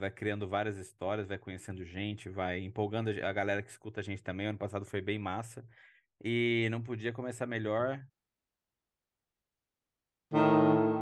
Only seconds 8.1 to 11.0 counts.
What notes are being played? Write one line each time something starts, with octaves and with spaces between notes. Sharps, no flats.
A2 D#3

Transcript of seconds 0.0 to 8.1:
Vai criando várias histórias, vai conhecendo gente, vai empolgando a galera que escuta a gente também. Ano passado foi bem massa. E não podia começar melhor.